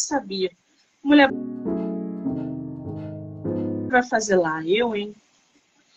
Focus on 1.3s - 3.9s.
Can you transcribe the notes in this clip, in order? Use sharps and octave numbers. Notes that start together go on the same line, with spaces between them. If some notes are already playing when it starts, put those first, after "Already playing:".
Already playing: B2 G#3 C#4 F#4
F#3 A3 C#4 E4 G#4
F2 C3 D#3
G#2 D#3 G#3
G#2 F3 G#3 B3 D#4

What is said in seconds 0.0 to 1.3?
sabia. Mulher